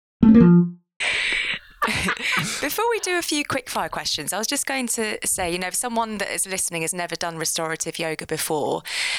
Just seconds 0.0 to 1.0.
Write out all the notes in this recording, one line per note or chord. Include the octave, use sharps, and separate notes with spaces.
A3
C#4
A#3
F3